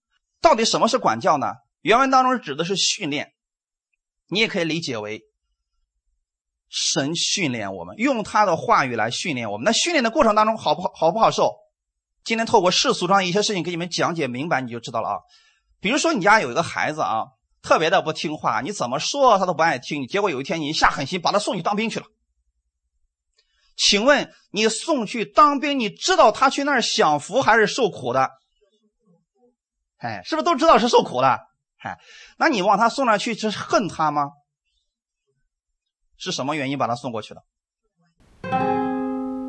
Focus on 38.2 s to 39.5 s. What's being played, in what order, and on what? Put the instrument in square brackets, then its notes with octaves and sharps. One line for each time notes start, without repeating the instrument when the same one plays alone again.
[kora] C5
C4
G#4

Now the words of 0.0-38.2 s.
到底什么是管教呢？原文当中指的是训练，你也可以理解为。神训练我们，用他的话语来训练我们。那训练的过程当中好不好？好不好受？今天透过世俗上一些事情给你们讲解明白，你就知道了啊。比如说你家有一个孩子啊，特别的不听话，你怎么说他都不爱听。结果有一天你下狠心把他送去当兵去了。请问你送去当兵，你知道他去那儿享福还是受苦的？哎，是不是都知道是受苦了？哎，那你往他送那去，是恨他吗？是什么原因把他送过去的？